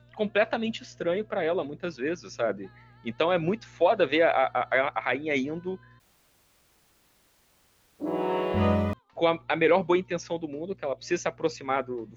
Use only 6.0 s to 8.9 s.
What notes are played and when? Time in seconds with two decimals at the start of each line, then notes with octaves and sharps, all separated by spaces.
8.01 G#2 E3 F#3 D4 D#4
8.54 F#2 G#3 D4 B4 D#5